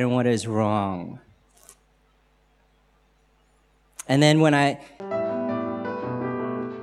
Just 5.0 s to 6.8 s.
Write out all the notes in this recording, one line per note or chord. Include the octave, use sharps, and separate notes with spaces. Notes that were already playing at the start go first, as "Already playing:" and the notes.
Already playing: G3
A2 E5
B3
A2 D5
G3
A3 B4
B2
B2 G4
A3
A3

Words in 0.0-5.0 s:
and what is wrong. And then when I,